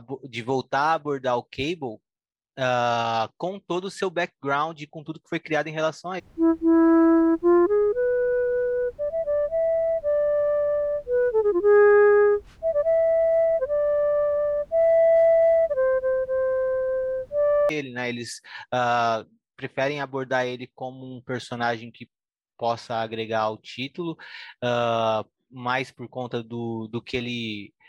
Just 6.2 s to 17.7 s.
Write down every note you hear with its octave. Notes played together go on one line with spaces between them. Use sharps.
E4
E4
F4
G#4
B4
D5
E5
D5
E5
D5
B4
A4
G#4
F4
G#4
E5
D5
E5
C5
D5
E5
D5
C5
C5
C5
D5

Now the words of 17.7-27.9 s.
ele, né? Eles uh, preferem abordar ele como um personagem que possa agregar ao título, uh, mais por conta do, do que ele